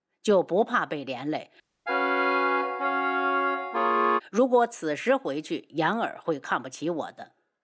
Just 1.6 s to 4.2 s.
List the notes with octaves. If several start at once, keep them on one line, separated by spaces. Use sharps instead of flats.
C#4 F#4 B4 F5 G#5
C#4 F#4 C#5 F5
A#3 F4 G#4 C#5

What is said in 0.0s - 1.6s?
就不怕被连累。